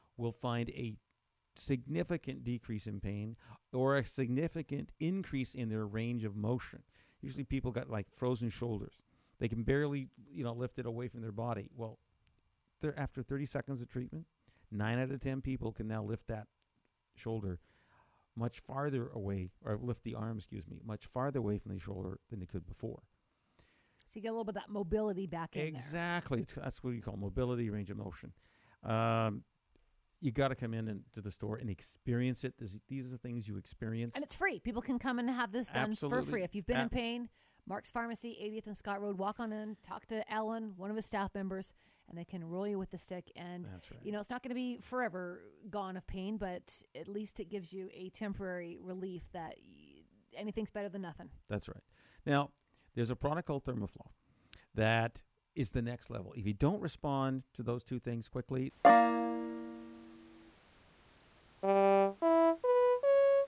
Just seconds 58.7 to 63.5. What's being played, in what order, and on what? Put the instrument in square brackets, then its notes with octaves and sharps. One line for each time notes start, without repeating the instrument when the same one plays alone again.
[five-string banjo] A#3 E4 D5 F5
[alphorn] G3
E4
B4
C#5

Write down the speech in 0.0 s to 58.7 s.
will find a significant decrease in pain or a significant increase in their range of motion. Usually people got like frozen shoulders. They can barely, you know, lift it away from their body. Well, after 30 seconds of treatment, 9 out of 10 people can now lift that shoulder much farther away, or lift the arm, excuse me, much farther away from the shoulder than they could before. So you get a little bit of that mobility back in exactly. It's, that's what you call mobility, range of motion. Um, you got to come in and, to the store and experience it. This, these are the things you experience. And it's free. People can come and have this done Absolutely. for free. If you've been in pain, Mark's Pharmacy, 80th and Scott Road, walk on in, talk to Alan, one of his staff members, and they can roll you with the stick. And, right. you know, it's not going to be forever gone of pain, but at least it gives you a temporary relief that y- anything's better than nothing. That's right. Now, there's a product called Thermoflow that is the next level. If you don't respond to those two things quickly,